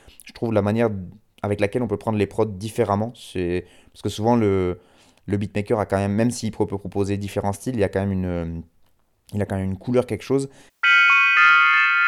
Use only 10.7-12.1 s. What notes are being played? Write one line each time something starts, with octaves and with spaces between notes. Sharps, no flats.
F6 G6 B6 C#7 D#7 F#7
C#6 D#7
D#6 F6 A6 C7 D#7 E7
A6 E7